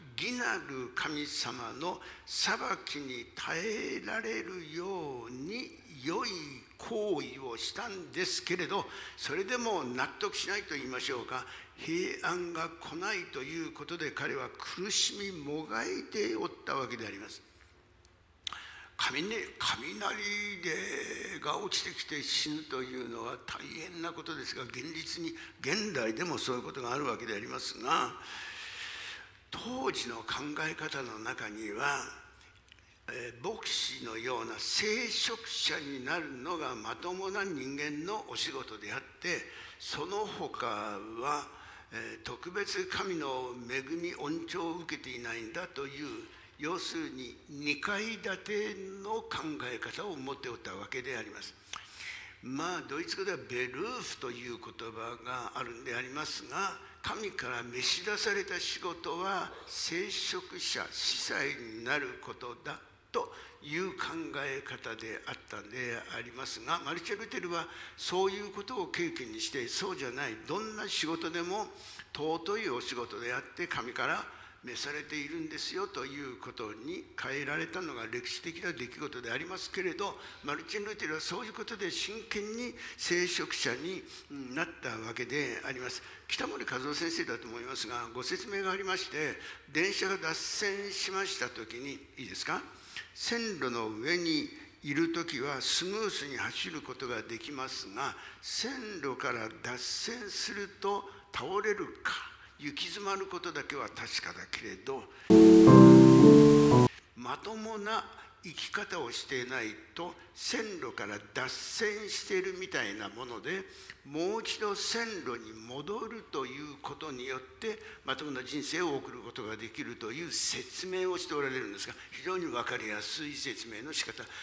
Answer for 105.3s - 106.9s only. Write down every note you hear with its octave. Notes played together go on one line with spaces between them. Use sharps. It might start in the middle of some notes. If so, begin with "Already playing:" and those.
Already playing: A2 F#3 A3
C3 E3 G3 C6
D3 A3
B2 B5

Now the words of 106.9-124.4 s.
まともな生き方をしていないと線路から脱線しているみたいなものでもう一度線路に戻るということによってまともな人生を送ることができるという説明をしておられるんですが非常に分かりやすい説明の仕方